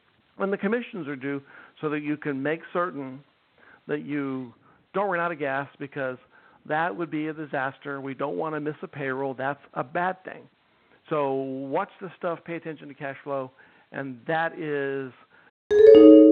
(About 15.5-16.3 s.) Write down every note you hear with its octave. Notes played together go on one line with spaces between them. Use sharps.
G#4
A4
C#5
D#4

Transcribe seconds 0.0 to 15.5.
when the commissions are due so that you can make certain that you don't run out of gas because that would be a disaster. We don't want to miss a payroll. That's a bad thing. So watch the stuff, pay attention to cash flow, and that is